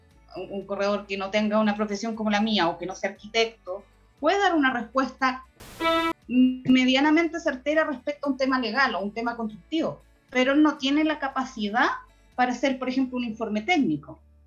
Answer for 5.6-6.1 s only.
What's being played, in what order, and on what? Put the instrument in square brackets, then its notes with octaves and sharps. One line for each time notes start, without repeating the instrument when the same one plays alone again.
[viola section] E4